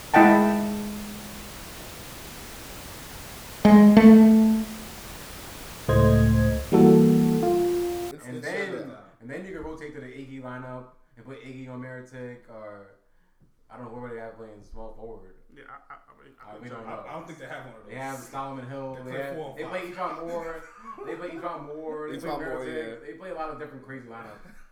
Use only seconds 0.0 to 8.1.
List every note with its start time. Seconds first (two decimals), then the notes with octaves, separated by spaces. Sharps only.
0.14 G#3 E4 D#5 F#5 G5 A5
3.65 G#3
3.97 A3
5.88 C#2 A2 A3 C5 D#5 G#6
6.72 E3 G3 A#3 F#4 A4
7.43 F4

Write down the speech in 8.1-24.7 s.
It's- And then shutdown. and then you can rotate to the Iggy lineup and put Iggy on Mirotic or I don't know where they have playing small forward. yeah, I, I, I mean, I Uh, we don't know. I don't think they have one of those. They have Solomon Hill. They They, play have, four they play five. Etron Moore. they play E'Twaun Moore. They play E'Twaun Moore, yeah. They play a lot of different crazy lineups.